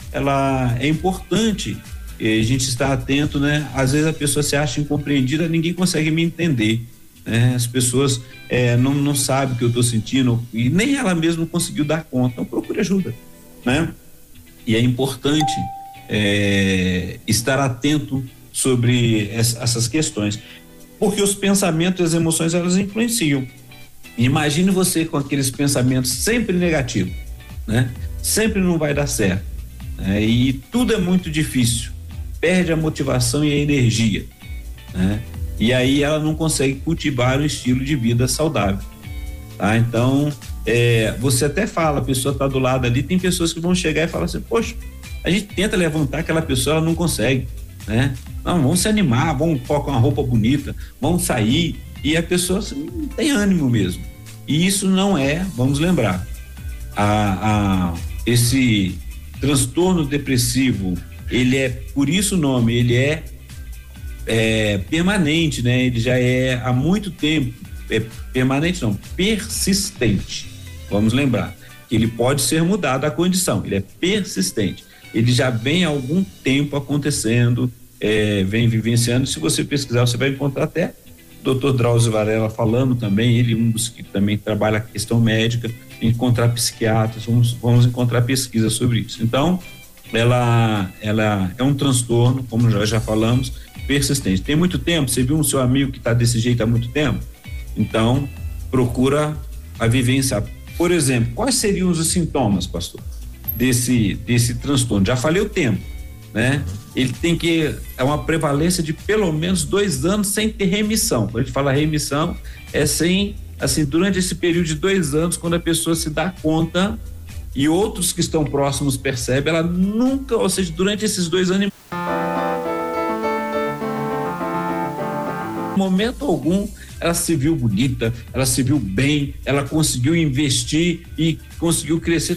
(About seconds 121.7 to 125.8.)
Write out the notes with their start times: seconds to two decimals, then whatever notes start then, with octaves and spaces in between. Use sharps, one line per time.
121.92 F3
122.07 C4 E4 B4 D5
122.21 F3
122.35 C4 E4 B4 D5
122.50 B3
122.65 E4 A4
122.79 B3
122.93 E4 A4
123.09 A3
123.23 D4 A4
123.38 A3
123.52 D4 A4
123.66 D3
123.81 A3 C4
123.96 D3
124.10 A3 C4
124.25 F3
124.40 C4 E4 A4
124.54 F3
124.68 C4 E4 A4
124.83 D3
124.98 F3 A3 D4 G4
125.12 D3
125.26 F3 A3 D4 G4
125.41 A2
125.56 F3 A3 C4